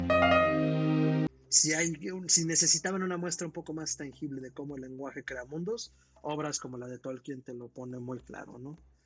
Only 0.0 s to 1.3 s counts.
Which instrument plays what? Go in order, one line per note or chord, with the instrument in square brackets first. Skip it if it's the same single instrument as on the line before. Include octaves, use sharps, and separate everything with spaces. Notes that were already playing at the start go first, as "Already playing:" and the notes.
Already playing: [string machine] F2 F3 C4
[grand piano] D#5
F5
[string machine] D#3 C4 D#4 G4 A#4 [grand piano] D#5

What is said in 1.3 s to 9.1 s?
si, hay, si necesitaban una muestra un poco más tangible de cómo el lenguaje crea mundos, obras como la de Tolkien te lo pone muy claro, ¿no?